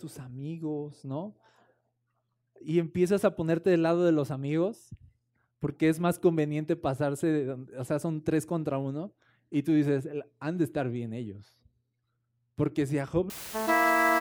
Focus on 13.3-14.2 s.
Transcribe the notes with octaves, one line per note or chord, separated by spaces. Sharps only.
A3
A#3 E4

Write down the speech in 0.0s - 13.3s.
tus amigos, ¿no? Y empiezas a ponerte del lado de los amigos, porque es más conveniente pasarse, de, o sea, son tres contra uno, y tú dices, han de estar bien ellos. Porque si a Job